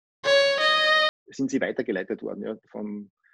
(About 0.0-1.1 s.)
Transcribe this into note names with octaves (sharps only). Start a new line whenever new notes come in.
C#5
D#5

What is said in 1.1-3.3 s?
sind sie weitergeleitet worden, ja, vom,